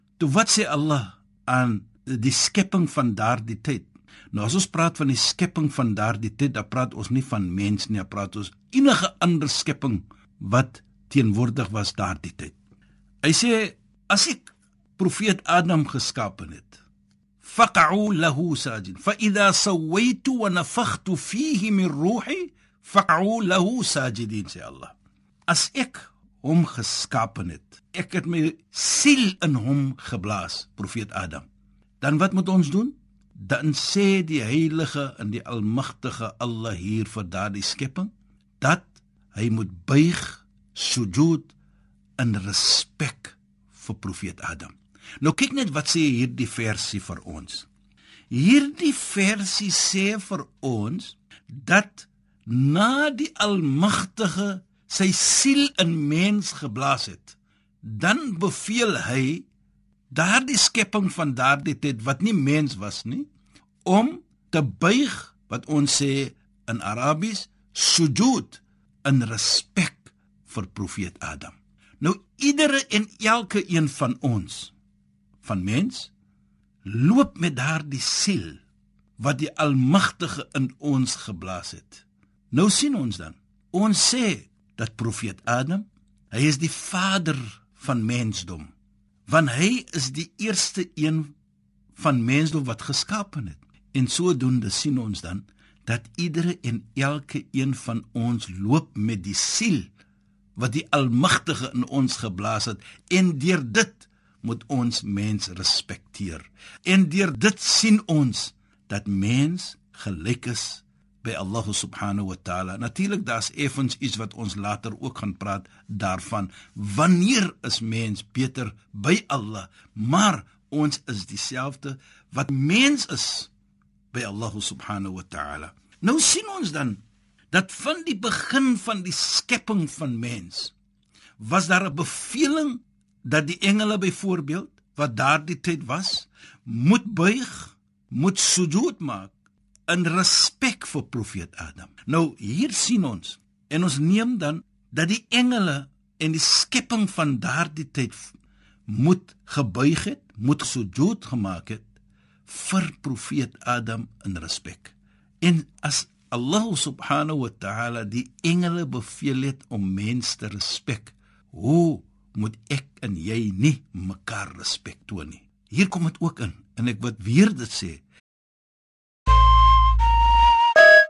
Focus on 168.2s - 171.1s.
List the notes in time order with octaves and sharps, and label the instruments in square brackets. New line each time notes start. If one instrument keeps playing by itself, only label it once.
[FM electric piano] A1 [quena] C6
[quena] A#5
[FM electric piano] D#5 E5 [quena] G#6